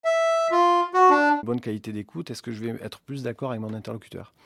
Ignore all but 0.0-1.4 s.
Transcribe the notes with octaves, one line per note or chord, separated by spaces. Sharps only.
E5
F4
F#4
D4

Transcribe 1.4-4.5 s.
bonne qualité d'écoute, est-ce que je vais être plus d'accord avec mon interlocuteur?